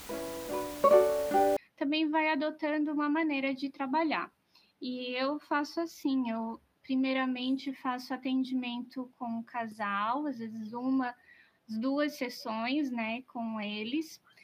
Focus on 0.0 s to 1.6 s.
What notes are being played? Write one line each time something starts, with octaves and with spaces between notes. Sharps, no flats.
C#4 E4 B4
D4 F#4 B4
C#5
C#4 F#4 A4 D5
D4 G4 B4